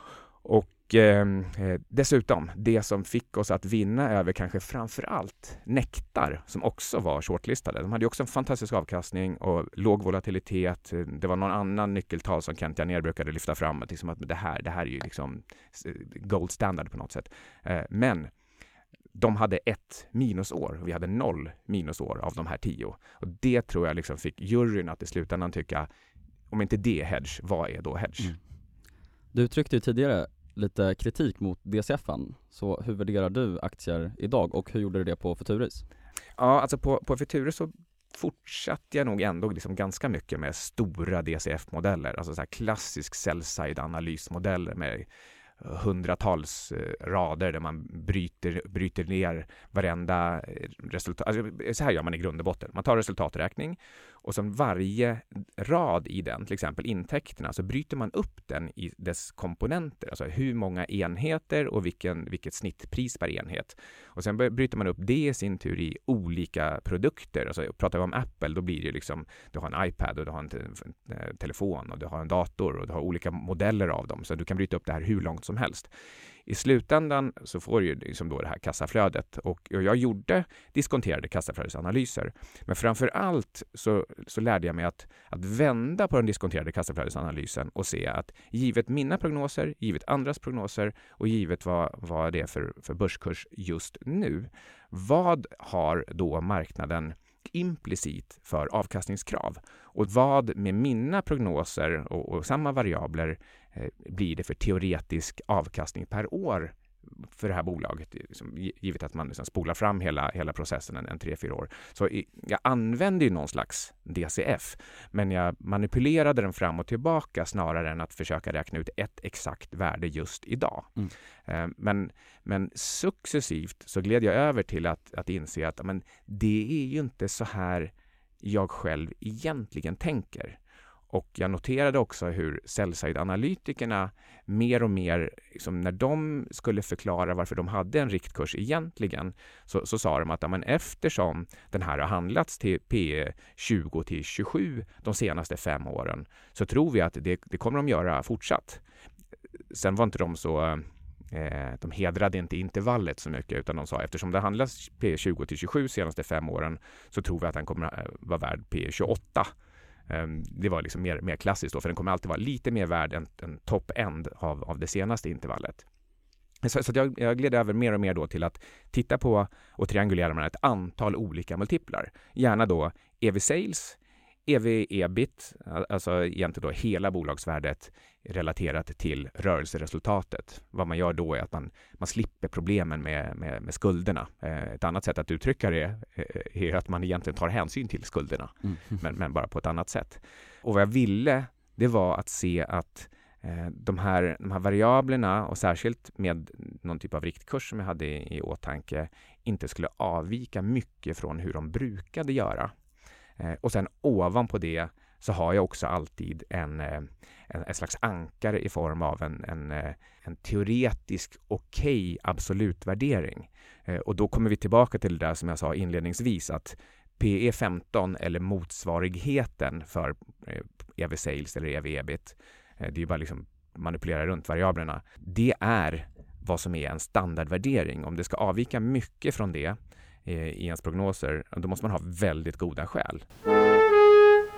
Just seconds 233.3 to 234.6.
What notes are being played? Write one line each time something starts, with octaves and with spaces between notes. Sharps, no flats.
G#2 G#3 B3 A4
G#4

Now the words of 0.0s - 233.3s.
Och och ehm, eh, dessutom, det som fick oss att vinna över kanske framför allt Nektar, som också var shortlistade. De hade också en fantastisk avkastning och låg volatilitet. Det var någon annan nyckeltal som Kent Janér brukade lyfta fram, att, liksom att det, här, det här är ju liksom gold standard på något sätt. Eh, men de hade ett minusår och vi hade noll minusår av de här tio. Och det tror jag liksom fick juryn att i slutändan tycka, om inte det är hedge, vad är då hedge? Mm. Du uttryckte ju tidigare lite kritik mot DCFen. Så hur värderar du aktier idag och hur gjorde du det på Futuris? Ja, alltså på, på Futuris så fortsatte jag nog ändå liksom ganska mycket med stora DCF-modeller, alltså så här klassisk sell-side analysmodeller med hundratals eh, rader där man bryter, bryter ner varenda eh, resultat. Alltså, så här gör man i grund och botten. Man tar resultaträkning och som varje rad i den, till exempel intäkterna, så bryter man upp den i dess komponenter, alltså hur många enheter och vilken, vilket snittpris per enhet. Och sen bryter man upp det i sin tur i olika produkter. Alltså, pratar vi om Apple, då blir det liksom, du har en iPad och du har en, te en telefon och du har en dator och du har olika modeller av dem, så du kan bryta upp det här hur långt som helst. I slutändan så får du ju liksom då det här kassaflödet och jag gjorde diskonterade kassaflödesanalyser. Men framför allt så, så lärde jag mig att, att vända på den diskonterade kassaflödesanalysen och se att givet mina prognoser, givet andras prognoser och givet vad, vad det är för, för börskurs just nu, vad har då marknaden implicit för avkastningskrav. Och vad med mina prognoser och, och samma variabler eh, blir det för teoretisk avkastning per år för det här bolaget, liksom, givet att man liksom spolar fram hela, hela processen en, en tre, fyra år. Så jag använde ju någon slags DCF, men jag manipulerade den fram och tillbaka snarare än att försöka räkna ut ett exakt värde just idag. Mm. Eh, men, men successivt så gled jag över till att, att inse att men, det är ju inte så här jag själv egentligen tänker. Och jag noterade också hur sellside-analytikerna mer och mer, liksom, när de skulle förklara varför de hade en riktkurs egentligen, så, så sa de att ja, men eftersom den här har handlats till P 20 till 27 de senaste fem åren, så tror vi att det, det kommer de göra fortsatt. Sen var inte de så eh, de hedrade inte intervallet så mycket utan de sa eftersom det handlas P 20 till 27 senaste fem åren så tror vi att den kommer eh, vara värd P 28 Ehm, det var liksom mer, mer klassiskt då, för den kommer alltid vara lite mer värd än, än top-end av, av det senaste intervallet. Så, så jag, jag gled över mer och mer då till att titta på och triangulera mellan ett antal olika multiplar. Gärna då EV sales, EV-ebit, alltså egentligen då hela bolagsvärdet relaterat till rörelseresultatet. Vad man gör då är att man, man slipper problemen med, med, med skulderna. Eh, ett annat sätt att uttrycka det eh, är att man egentligen tar hänsyn till skulderna, mm. men, men bara på ett annat sätt. Och vad jag ville, det var att se att eh, de här, de här variablerna och särskilt med någon typ av riktkurs som jag hade i, i åtanke inte skulle avvika mycket från hur de brukade göra. Eh, och sen ovanpå det så har jag också alltid en, eh, en, en slags ankare i form av en, en, eh, en teoretisk okej okay absolutvärdering. Och då kommer vi tillbaka till det där som jag sa inledningsvis att PE 15 eller motsvarigheten för EV sales eller EV ebit, det är ju bara liksom manipulera runt variablerna. Det är vad som är en standardvärdering. Om det ska avvika mycket från det i ens prognoser, då måste man ha väldigt goda skäl.